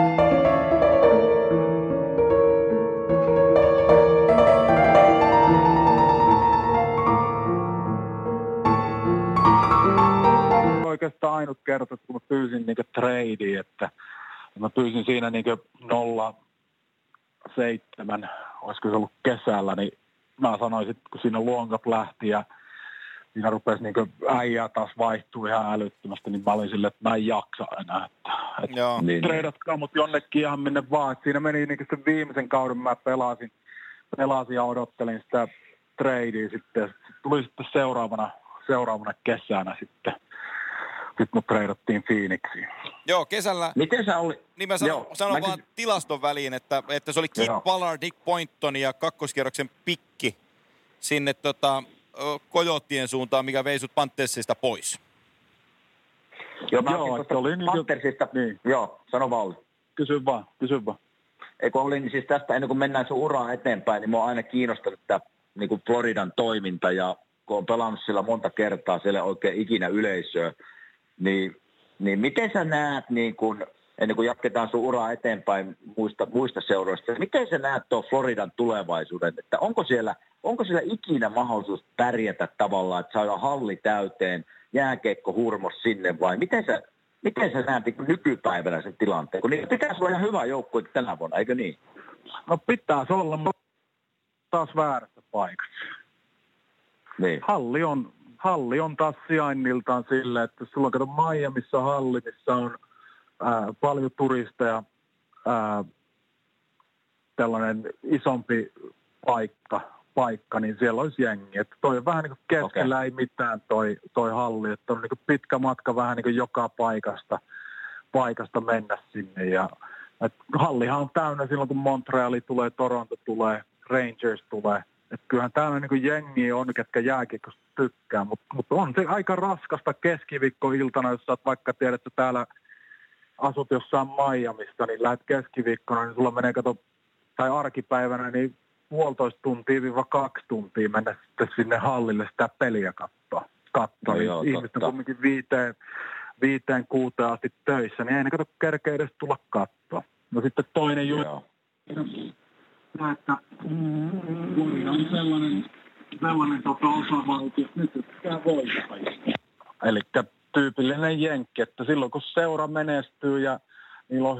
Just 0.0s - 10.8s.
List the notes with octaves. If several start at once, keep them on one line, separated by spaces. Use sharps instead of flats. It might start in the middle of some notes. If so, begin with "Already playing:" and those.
Already playing: E3 F5 A5
D5 F5
C#4
C#5 E5
E4 E5
D5
C#5
A#4 D5
A3
E3
C#4
A#4
E4 C#5
A3
E3 C#5
A#4
C#5
E4
D5
C#5
C#5
E3 A#4 D5
A#3 E5
D5
C#5 E5
E3 G5
F5
E5 G5
D5 F5
E4
A5
A#5
E3 A5
A#5
A5
A#5
A#3 A5
A#5
A5
A#5
A2 A5
A#5
A5
A#3 A#5
F5 A5
C#6
A2 A#5 D6
F3
A2
A#3
A2 A5 C#6
F3
C#6
A2 A#5 D6
D6
C#6 E6
G3
A5 C#6
A#3 G5 A#5
F5 A5
E3